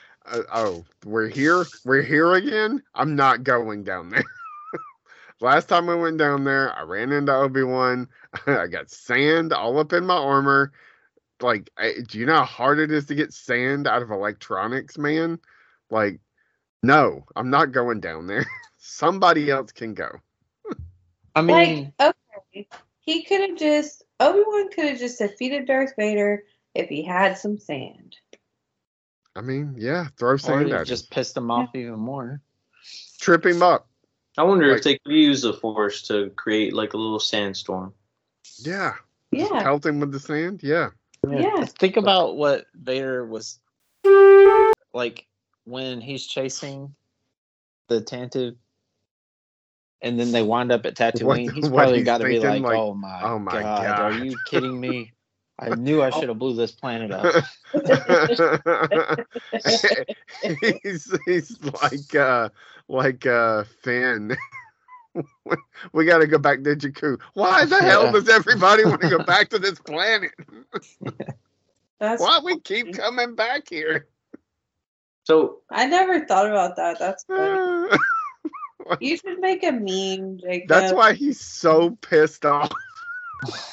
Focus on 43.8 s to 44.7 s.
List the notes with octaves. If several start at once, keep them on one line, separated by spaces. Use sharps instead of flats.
G4
A4